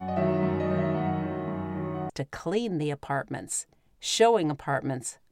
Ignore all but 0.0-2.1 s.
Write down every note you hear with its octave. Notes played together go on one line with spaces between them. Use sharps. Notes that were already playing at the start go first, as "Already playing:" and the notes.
Already playing: F#2 F#5
D#5
D#3 F#3 E5
F#2
D#5
D#3 F#3
E5
F#2 F#5
D#3 F#3
F#2
D#3 F#3
F#5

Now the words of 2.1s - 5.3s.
to clean the apartments. Showing apartments